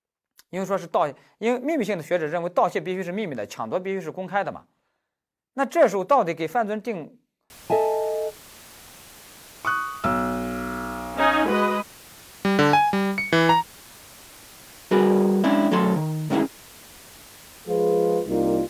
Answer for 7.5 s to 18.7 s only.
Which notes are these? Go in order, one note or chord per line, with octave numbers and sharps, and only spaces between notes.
A4 D#5 E5 G#5 A5
C#6 D#6 F#6
B1 E6
C#4 D#4 G#5
G#3 F#4 B4 D#5
G3
D3
G#5
G3
C#7
E3
A#5
G3 F#4 G#4 A#4 B4
G#3 C#4 D4 E4
B1 F#3 A3 C#4 A4 C6
D#3
G#2 C#3 E3 C#4 E4 G#4
F3 G#3 F4 G#4 B4
C2 G3 A#3 D#4 F4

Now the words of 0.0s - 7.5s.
因为说是盗，因为秘密性的学者认为盗窃必须是秘密的，抢夺必须是公开的嘛。那这时候到底给犯罪定